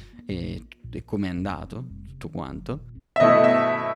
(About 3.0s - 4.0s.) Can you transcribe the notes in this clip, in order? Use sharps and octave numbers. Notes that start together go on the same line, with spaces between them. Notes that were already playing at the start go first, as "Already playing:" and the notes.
E5
B2 A3 E4 D#5
E5